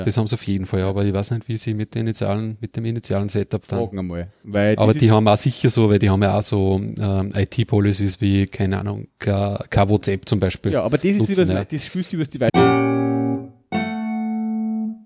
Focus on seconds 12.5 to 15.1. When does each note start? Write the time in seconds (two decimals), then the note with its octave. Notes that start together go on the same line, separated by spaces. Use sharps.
12.54 A#2 C#4 G4 F#5
13.72 A3 F#5